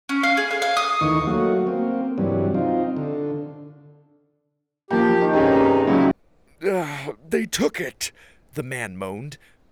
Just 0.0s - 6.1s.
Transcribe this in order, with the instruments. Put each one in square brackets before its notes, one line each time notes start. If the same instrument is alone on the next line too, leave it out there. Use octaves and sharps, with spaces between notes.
[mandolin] C#4
F5
G#4
F5
F5
D#6
[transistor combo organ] D2 D#3 E3 D#4 C#6
F#3 A3 A#3 F#4
A#3 C4
G2 C3 E3 F#3 G3
C4 D#4 F4
D3
[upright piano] F3 A#3 [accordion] G4 [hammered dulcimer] G5 A5
[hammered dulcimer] D#3
[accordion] G2 C3 D#4 [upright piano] C#4 G4 G#4
[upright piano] C#2 F#3 C#4 [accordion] E4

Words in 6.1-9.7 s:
Uh, they took it, the man moaned.